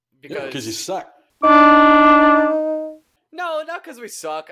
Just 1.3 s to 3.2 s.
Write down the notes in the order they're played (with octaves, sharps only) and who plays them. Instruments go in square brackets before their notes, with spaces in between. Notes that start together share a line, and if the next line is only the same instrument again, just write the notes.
[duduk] D4 [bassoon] D#4 [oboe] D6